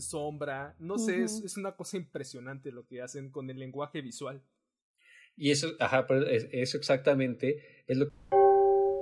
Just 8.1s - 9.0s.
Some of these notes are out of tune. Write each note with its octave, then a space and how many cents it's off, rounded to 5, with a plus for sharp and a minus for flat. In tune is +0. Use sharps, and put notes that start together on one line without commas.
G4 +0 C#5 +0 G5 +0